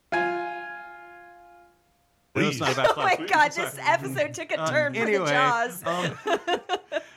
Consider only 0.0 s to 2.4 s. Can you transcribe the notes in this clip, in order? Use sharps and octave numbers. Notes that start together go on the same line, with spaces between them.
F4 G#5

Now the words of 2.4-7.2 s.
I know it's not about Oh my Cloud. god, this episode took a turn for Uh, anyway, the Jaws. um,